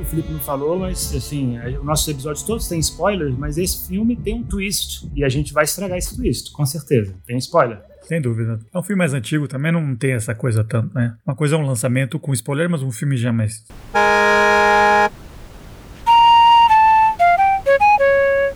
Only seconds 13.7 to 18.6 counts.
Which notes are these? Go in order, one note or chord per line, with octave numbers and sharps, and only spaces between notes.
G#3 A#4 G#5
A#5
A5
F5
G5
C#5
G#5
C#5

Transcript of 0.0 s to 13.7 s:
O Felipe não falou, mas assim, os nossos episódios todos têm spoilers, mas esse filme tem um twist. E a gente vai estragar esse twist, com certeza. Tem spoiler. Sem dúvida. É um filme mais antigo, também não tem essa coisa tanto, né? Uma coisa é um lançamento com spoiler, mas um filme já mais.